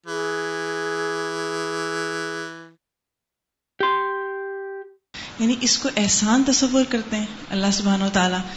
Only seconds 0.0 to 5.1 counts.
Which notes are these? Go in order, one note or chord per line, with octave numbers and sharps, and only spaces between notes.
E3 G#4
G4 C6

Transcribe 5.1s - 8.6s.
یعنی اس کو احسان تصور کرتے ہیں اللہ سبحانہ و تعالیٰ